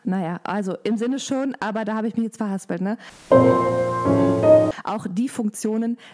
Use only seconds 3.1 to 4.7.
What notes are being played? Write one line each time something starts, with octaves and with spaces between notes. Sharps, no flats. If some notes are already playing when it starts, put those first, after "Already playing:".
A#2 F3 C4 C5
A2 F3 C#4 C#5
D#4 D#5